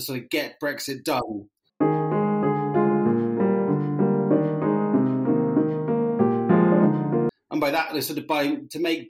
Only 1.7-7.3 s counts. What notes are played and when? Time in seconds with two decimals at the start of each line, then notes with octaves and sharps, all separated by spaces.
1.80 D#3 G#4
2.11 G#3
2.43 D3 G#4
2.74 G#3 F4
3.06 A#2
3.37 G3 A#3
3.68 D3
3.99 G3 A#3
4.30 D#3 D4
4.62 G#3 D#4
4.93 C3
5.25 D#3 A#3
5.56 D#3
5.88 A#3
6.19 A#2 G4
6.49 F3 G#3 F4
6.72 D4
6.81 D3 D#4
7.12 A#3 F4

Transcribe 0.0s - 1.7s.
sort of get Brexit done,